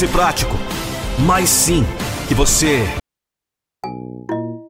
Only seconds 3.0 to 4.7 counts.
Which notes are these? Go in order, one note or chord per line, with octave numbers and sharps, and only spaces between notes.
B1 G#5
A#2 E4 D#5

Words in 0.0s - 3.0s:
e prático, mas sim que você